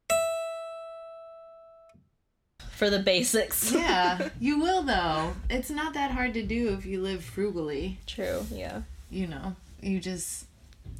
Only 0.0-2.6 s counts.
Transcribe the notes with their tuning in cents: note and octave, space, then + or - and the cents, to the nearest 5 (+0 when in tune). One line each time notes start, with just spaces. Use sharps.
E5 +0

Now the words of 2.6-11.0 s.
for the basics. Yeah, you will though. It's not that hard to do if you live frugally, True. Yeah. you know. You just